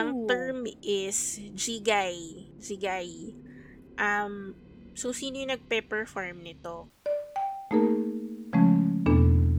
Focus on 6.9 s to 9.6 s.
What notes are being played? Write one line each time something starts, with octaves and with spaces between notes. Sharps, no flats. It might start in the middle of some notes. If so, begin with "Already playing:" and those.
D5
G5
A3 A#3 D#4 G#4 A#4
C#3 F3 G#3 A3 C#4
E2 B2 A#3 B3 D4 A4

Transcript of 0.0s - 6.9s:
Ang term is jigay. Jigay. Um, so, sino yung nagpe-perform nito?